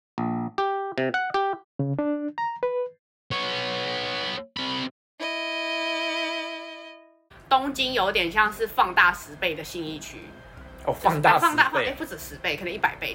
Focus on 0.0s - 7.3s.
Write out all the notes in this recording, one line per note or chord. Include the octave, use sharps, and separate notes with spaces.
A#1
G4
C3
F#5
G4
C#3
D4
A#5
B4
B3 C#5
C3 B5
E4 D#5